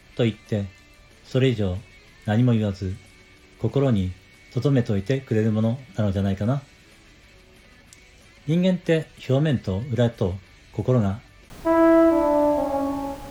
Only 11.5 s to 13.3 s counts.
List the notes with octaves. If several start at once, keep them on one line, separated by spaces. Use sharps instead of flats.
E4
D4
C#4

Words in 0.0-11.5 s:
と言って、それ以上何も言わず、心に留めておいてくれるものなのじゃないかな。人間って表面と裏と心が